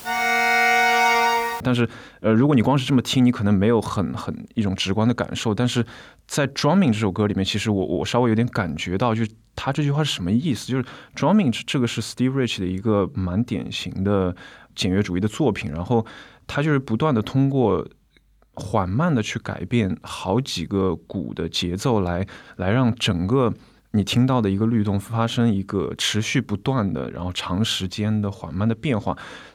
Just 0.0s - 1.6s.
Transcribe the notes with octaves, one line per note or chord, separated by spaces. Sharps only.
A#3 F#5 A#5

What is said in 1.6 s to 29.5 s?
但是，呃，如果你光是这么听，你可能没有很很一种直观的感受。但是 在《Drumming》这首歌里面，其实我我稍微有点感觉到，就是他这句话是什么意思？就是《Drumming》这个是 Steve Rich 的一个蛮典型的 简约主义的作品，然后他就是不断的通过缓慢的去改变好几个鼓的节奏，来来让整个你听到的一个律动发生一个持续不断的，然后长时间的缓慢的变化。